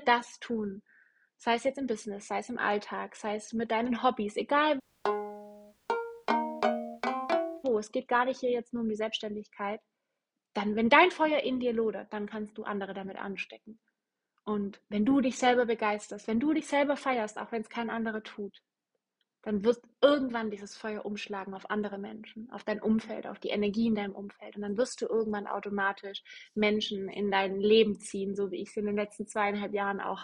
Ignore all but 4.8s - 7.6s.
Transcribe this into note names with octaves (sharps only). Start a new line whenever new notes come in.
G#3
A#4
A#3 D#4
A#3 D#5 F#5
B3 C4
E4 F#4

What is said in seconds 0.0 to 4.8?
das tun, sei es jetzt im Business, sei es im Alltag, sei es mit deinen Hobbys, egal